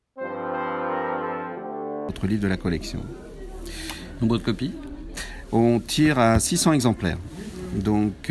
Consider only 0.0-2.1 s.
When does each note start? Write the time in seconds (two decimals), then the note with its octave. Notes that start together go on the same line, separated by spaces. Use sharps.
0.18 G2 F3 C4 C5
0.52 C5
0.86 A#4
1.20 A4
1.53 D2 D3 A3 G4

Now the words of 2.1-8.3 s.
autres livres de la collection. Nombre de copies on tire à 600 exemplaires. Donc,